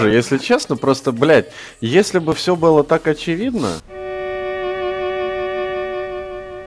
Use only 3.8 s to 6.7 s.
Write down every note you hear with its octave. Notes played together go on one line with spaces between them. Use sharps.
F#4 D5